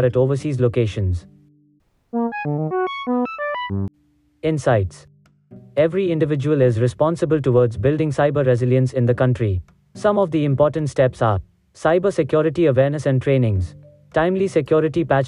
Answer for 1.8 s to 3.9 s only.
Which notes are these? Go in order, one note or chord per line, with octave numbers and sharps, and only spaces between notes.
A#3
G#5
D3
D#3
F#4
C#6
B3
E6
D5
B5
G2